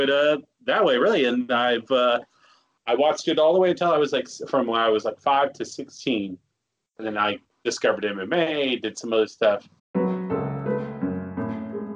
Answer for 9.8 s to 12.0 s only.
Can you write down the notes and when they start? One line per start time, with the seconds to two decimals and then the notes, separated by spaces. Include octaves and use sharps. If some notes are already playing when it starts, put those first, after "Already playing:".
9.95 F#3 B4
10.30 C#2 A4
10.66 A3 B4
11.01 F#2
11.37 A2
11.73 G#3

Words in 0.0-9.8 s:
it uh, that way, really. And I've uh, I watched it all the way until I was like from when I was like five to sixteen, and then I discovered MMA, did some other stuff,